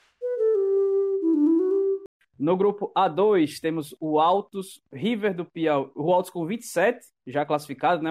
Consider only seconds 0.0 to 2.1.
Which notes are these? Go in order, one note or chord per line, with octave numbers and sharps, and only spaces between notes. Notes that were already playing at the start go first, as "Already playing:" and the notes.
B4
A4
G4
E4
D4
E4
F#4
G4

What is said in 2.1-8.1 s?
No grupo A2, temos o Altos, River do Piauí, o Altos com 27, já classificado, né?